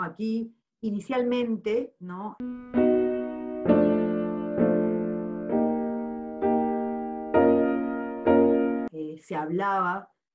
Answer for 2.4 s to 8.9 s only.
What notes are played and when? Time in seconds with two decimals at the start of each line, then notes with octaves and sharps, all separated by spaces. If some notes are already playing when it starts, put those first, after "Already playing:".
Already playing: B3
2.74 B3 D#4 F#4
3.65 F3 A3 D4
4.58 F3 A3 D4
5.49 A#3 D#4 G4
6.42 A#3 D#4 G4
7.34 A#3 C#4 F4 A#4 D#5
8.25 A#3 C#4 F4 A#4 D#5